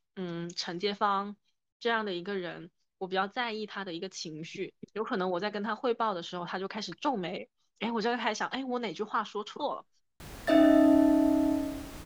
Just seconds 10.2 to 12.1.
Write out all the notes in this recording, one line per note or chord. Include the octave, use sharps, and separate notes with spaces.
C#4 D#4 D#5 E5 A6